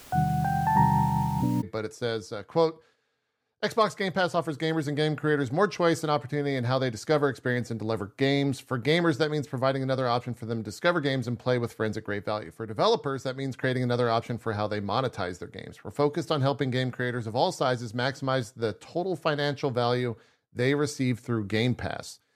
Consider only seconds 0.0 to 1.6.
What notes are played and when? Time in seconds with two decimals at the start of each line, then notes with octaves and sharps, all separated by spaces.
0.12 E2 C3 D#3 G3 F#5
0.45 G5
0.67 A5
0.76 E2 C3 D#3 G3 A#5
1.40 B2 F#3 B3 D4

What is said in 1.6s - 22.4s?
But it says, uh, "quote." Xbox Game Pass offers gamers and game creators more choice and opportunity in how they discover, experience, and deliver games. For gamers, that means providing another option for them to discover games and play with friends at great value. For developers, that means creating another option for how they monetize their games. We're focused on helping game creators of all sizes maximize the total financial value they receive through Game Pass.